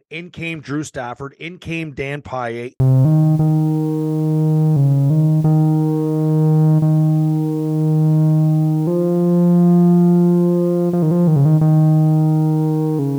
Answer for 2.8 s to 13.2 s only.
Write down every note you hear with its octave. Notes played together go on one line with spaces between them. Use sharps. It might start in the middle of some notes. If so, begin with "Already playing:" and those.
Already playing: C3
D#3
D#3
C#3
D#3
D#3
D#3
F3
F3
D#3
F3
D#3
C#3
D#3
D#3
C#3